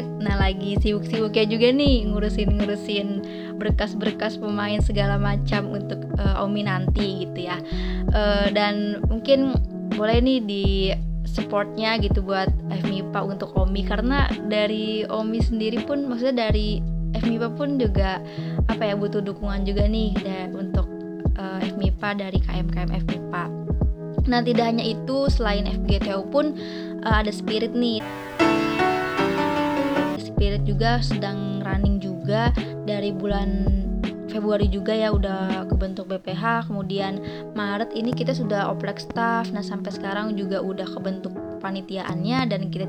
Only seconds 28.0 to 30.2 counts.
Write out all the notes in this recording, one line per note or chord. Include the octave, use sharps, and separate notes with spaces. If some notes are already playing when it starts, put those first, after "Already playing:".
Already playing: B2 G3 D4
E2 D3 A3 E4
F#4
F#2 E3 G3 G4
D4
D4
C#4
D3 F#3 A3 D4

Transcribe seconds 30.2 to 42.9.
Spirit juga sedang running juga dari bulan Februari juga ya udah kebentuk BPH kemudian Maret ini kita sudah oprek staff nah sampai sekarang juga udah kebentuk panitiaannya dan kita